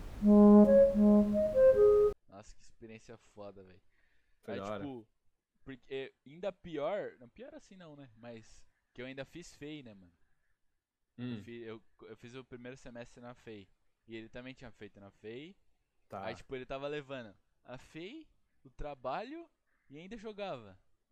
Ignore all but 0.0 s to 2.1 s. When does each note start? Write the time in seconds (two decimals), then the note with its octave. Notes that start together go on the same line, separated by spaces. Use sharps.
0.22 G#3
0.66 C#5
0.93 G#3
1.34 D#5
1.54 C5
1.75 G#4